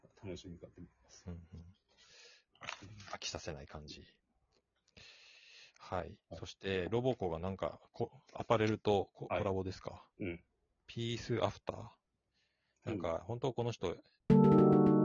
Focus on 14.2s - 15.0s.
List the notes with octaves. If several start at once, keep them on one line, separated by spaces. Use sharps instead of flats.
D3 G3 A#3 A4
G4
D#4
F#4
D#4
D#4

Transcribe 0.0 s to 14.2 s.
楽しみ方見ます。うんうん、飽きさせない感じ。はい。はいそして、ロボコがなんかこ、アパレルとコラボですか、うん。ピースアフターなんか、本当この人、